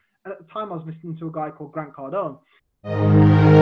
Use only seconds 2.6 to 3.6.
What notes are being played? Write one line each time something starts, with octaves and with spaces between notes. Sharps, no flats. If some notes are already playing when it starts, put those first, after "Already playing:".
G#2 D#3 D#5
A#4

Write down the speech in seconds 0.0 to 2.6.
And at the time, I was listening to a guy called Grant Cardone,